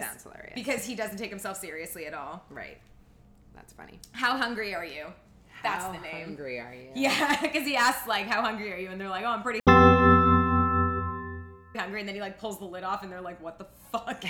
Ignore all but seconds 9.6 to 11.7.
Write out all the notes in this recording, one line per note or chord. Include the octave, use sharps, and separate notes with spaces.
F2 B3 G4 C6 E6 A6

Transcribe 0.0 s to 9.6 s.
It sounds hilarious. Because he doesn't take himself seriously at all. Right. That's funny. How hungry are you? That's How the name. How hungry are you? Yeah, because he asks like, "How hungry are you?" and they're like, "Oh, I'm pretty